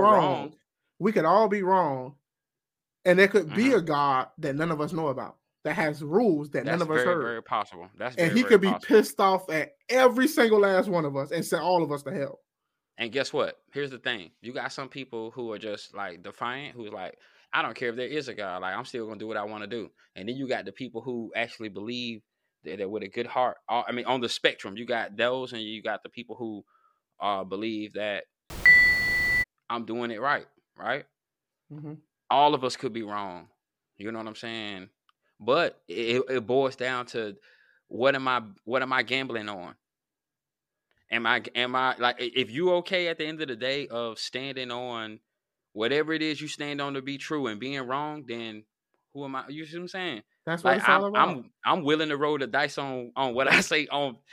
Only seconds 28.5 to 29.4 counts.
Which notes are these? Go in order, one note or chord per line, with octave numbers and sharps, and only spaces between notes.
B6